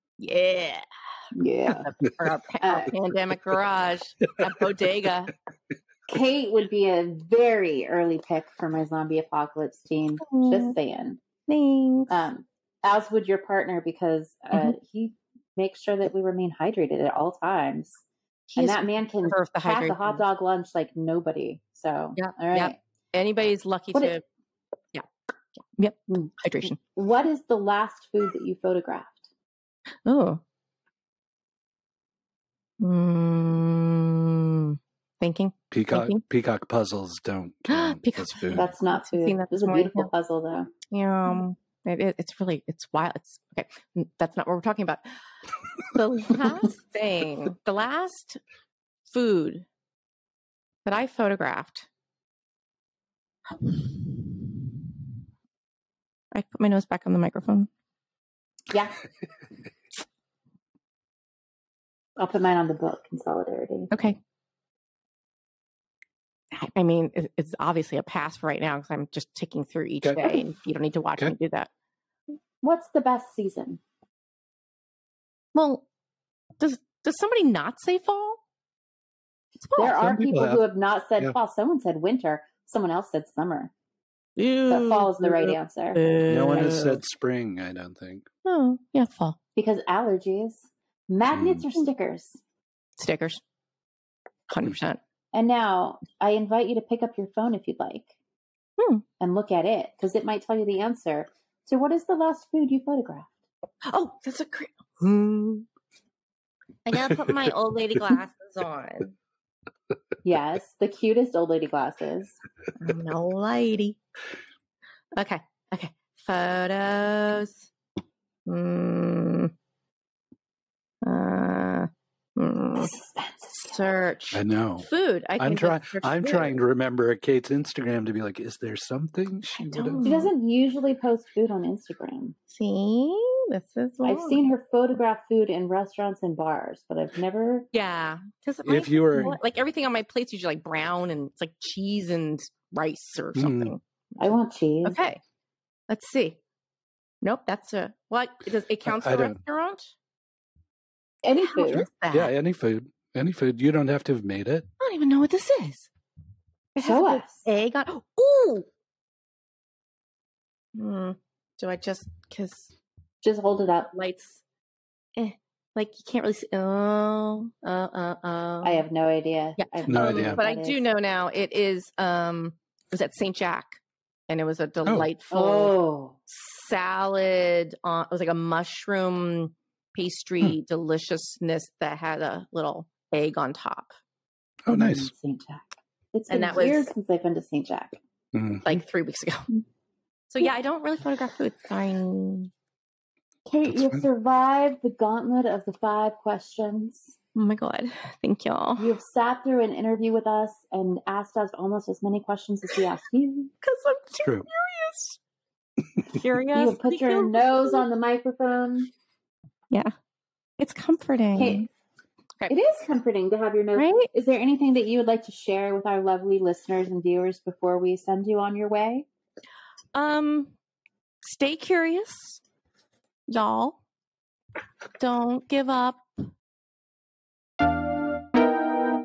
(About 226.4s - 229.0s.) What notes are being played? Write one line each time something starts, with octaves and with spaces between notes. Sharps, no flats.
E2 D4 F5
B3 D#4 E4 A#4 G5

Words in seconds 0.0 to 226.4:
Yeah. Yeah. Or our, pa- Uh, pandemic garage, a bodega. Kate would be a very early pick for my zombie apocalypse team. Aw. Just saying. Thanks. Um, as would your partner because uh, Mm-hmm. he makes sure that we remain hydrated at all times. He's and that man can for the pack a hot dog lunch like nobody. So, Yeah, all right. yeah. Anybody's lucky What to. it- yeah. Yep. Mm. Hydration. What is the last food that you photographed? Oh. Mm, thinking. Peacock Thinking. peacock puzzles don't count Peacock as food. That's not I've food. seen that This is this a morning, beautiful puzzle, though. Yeah. um, It, it- it's really it's wild. It's okay. That's not what we're talking about. The last thing, the last food that I photographed. I put my nose back on the microphone. Yeah. I'll put mine on the book in solidarity. Okay. I- I mean, it's obviously a pass for right now because I'm just ticking through each Okay. day, and you don't need to watch Okay. me do that. What's the best season? Well, does does somebody not say fall? Fall. There are people people have. who have not said Yeah. fall. Someone said winter. Someone else said summer. But Ew. fall is the right answer no one has said spring, I don't think. Oh, yeah, fall. because allergies, magnets, Hmm. or stickers. Stickers. 100%. And now I invite you to pick up your phone if you'd like. Hmm. and look at it because it might tell you the answer. So, what is the last food you photographed? Oh, that's a great. Hmm. I gotta put my old lady glasses on. Yes, the cutest old lady glasses. I'm an old lady. Okay. Okay. Photos. Hmm. Uh, hmm. Search. I know. Food. I I'm trying. I'm food. trying to remember Kate's Instagram to be like, is there something she I would don't? She doesn't usually post food on Instagram. See, this is. I've seen her photograph food in restaurants and bars, but I've never. Yeah, because If you were- like everything on my plate's usually like brown and it's like cheese and rice or Mm. something. I want cheese. Okay, let's see. Nope, that's a what? It does it counts for a don't- restaurant? Any food. that? Yeah, any food. Any food. You don't have to have made it. I don't even know what this is. It Show a us. egg on. Ooh. Hmm. Do I just because Just hold it up. lights? Eh, like you can't really see. Oh, uh, uh, uh. I have no idea. Yeah. I have No idea idea. but I do is. know now it is. Um, it was at St. Jack, and it was a delightful Oh, salad. On, it was like a mushroom pastry deliciousness that had a little egg on top. Oh, nice. St. Jack. It's And been that was- years since I've been to St. Jack. Mm. like three weeks ago. So yeah, I don't really photograph food. Fine. Kate, That's you've fine. survived the gauntlet of the five questions. Oh my god, thank y'all. You have sat through an interview with us and asked us almost as many questions as we asked you. Because I'm It's true. too curious. You put your nose on the microphone. Yeah, it's comforting. Kate, Okay. it is comforting to have your nose. Right? Is there anything that you would like to share with our lovely listeners and viewers before we send you on your way? Um, stay curious, y'all. Don't give up